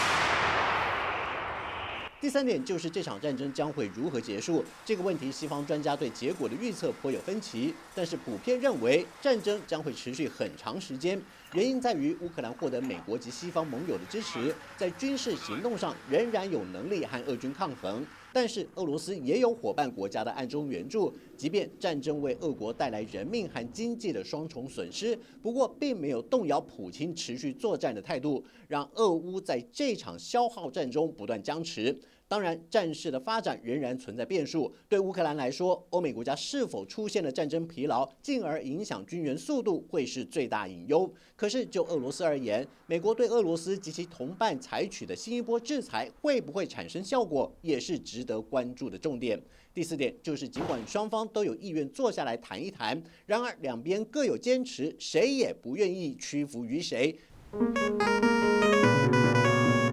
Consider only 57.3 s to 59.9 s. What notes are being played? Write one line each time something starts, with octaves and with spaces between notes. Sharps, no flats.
G#3
A#3
C#5
G#3
G#3 G#4
A#4
A#3 A#4
G#3
G#3 D#5
C#5
A#2 B4
C#3
B2
B4
A#2
B4
B2 C#5
A#2